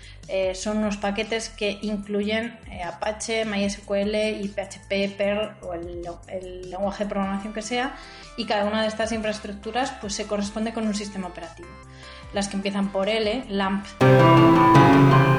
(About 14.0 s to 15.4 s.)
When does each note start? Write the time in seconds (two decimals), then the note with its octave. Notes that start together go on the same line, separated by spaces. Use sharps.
14.01 C3 G3
14.19 E3
14.37 A2
14.55 A2
14.74 C#3 F#3
14.93 E2
15.11 C3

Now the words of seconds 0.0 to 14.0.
eh, son unos paquetes que incluyen eh, Apache, MySQL y PHP, Perl o el, el lenguaje de programación que sea, y cada una de estas infraestructuras pues, se corresponde con un sistema operativo. Las que empiezan por L, LAMP